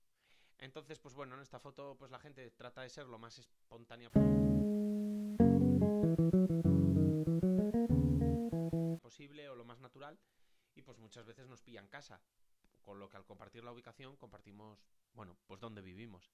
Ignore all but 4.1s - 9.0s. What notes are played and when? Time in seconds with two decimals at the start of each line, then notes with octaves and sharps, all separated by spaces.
4.16 D#2 C#3 G#3
5.40 F#2 C#3 A#3
5.61 B3
5.81 G#3
6.03 E3
6.18 E3
6.33 F#3
6.49 E3
6.64 F#2 C#3 E3
6.96 D#3
7.27 E3
7.43 F#3
7.58 G#3
7.74 A#3
7.89 D#2 C#3 B3
8.21 A#3
8.52 E3
8.73 E3